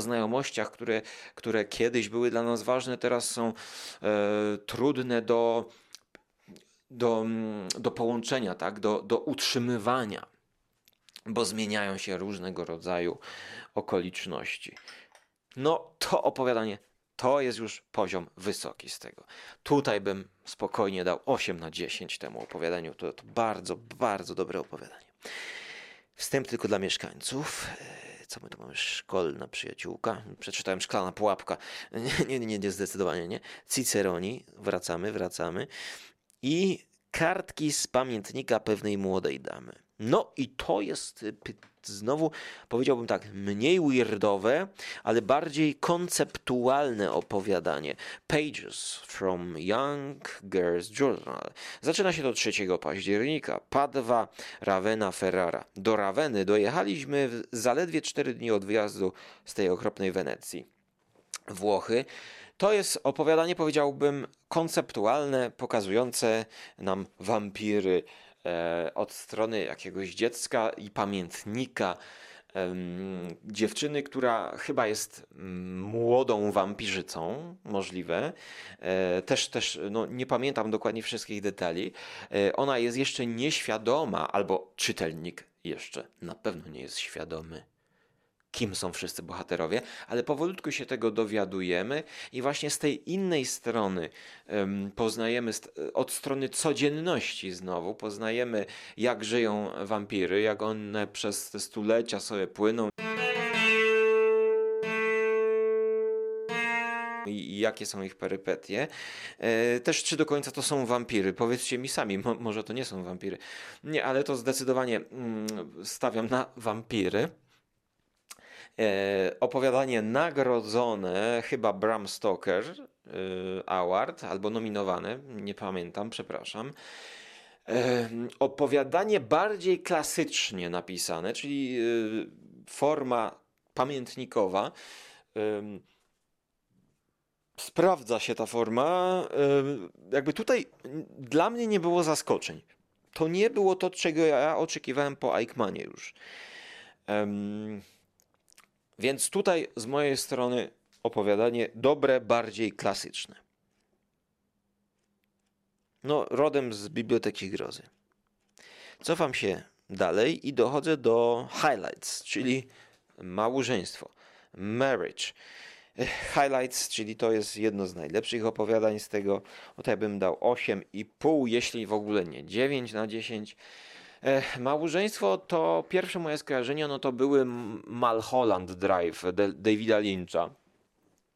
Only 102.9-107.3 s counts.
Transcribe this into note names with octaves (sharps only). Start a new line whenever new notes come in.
A3
B3
A#3
A3
A3
A#3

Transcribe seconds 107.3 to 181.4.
i, i jakie są ich perypetie. E, też czy do końca to są wampiry? Powiedzcie mi sami, mo, może to nie są wampiry. Nie, ale to zdecydowanie mm, stawiam na wampiry. E, opowiadanie nagrodzone, chyba Bram Stoker e, Award, albo nominowane, nie pamiętam, przepraszam. E, opowiadanie bardziej klasycznie napisane, czyli forma pamiętnikowa. Sprawdza się ta forma. Jakby tutaj dla mnie nie było zaskoczeń. To nie było to, czego ja oczekiwałem po Eichmanie już. Więc tutaj z mojej strony opowiadanie dobre, bardziej klasyczne. No, rodem z Biblioteki Grozy. Cofam się dalej i dochodzę do highlights, czyli małżeństwo, marriage. Highlights, czyli to jest jedno z najlepszych opowiadań z tego. Ja bym dał 8,5, jeśli w ogóle nie 9 na 10. E, małżeństwo to pierwsze moje skojarzenia, no to były Malholland Drive Davida Lyncha.